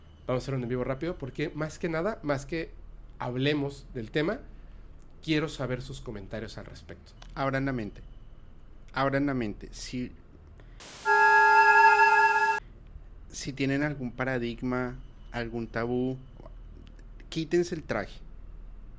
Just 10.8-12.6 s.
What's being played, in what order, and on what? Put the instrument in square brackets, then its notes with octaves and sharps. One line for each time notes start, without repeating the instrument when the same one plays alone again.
[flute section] G#4 A5 F6 G#6